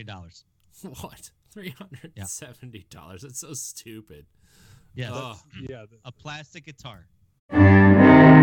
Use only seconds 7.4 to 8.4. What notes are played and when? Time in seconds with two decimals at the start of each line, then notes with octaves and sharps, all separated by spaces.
7.54 G2 D4
7.96 C3 D#3